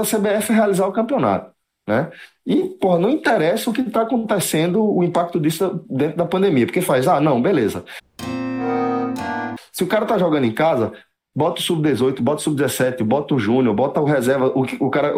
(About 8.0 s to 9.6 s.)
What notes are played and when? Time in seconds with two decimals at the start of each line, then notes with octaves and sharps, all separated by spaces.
8.19 A#2 C4
8.57 D#3 B3
9.16 A2 A#3 B3 D4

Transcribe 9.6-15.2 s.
se o cara tá jogando em casa, bota o sub-18, bota o sub-17, bota o júnior, bota o reserva, o, o cara,